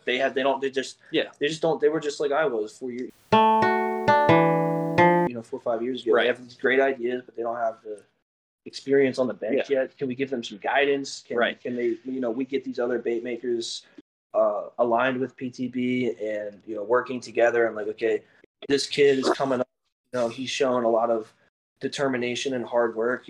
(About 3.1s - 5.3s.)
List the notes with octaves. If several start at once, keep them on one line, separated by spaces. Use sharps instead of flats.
A3
F#4
D4
E3
F3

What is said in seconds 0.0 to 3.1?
they have. They don't. They just. Yeah. They just don't. They were just like I was four years.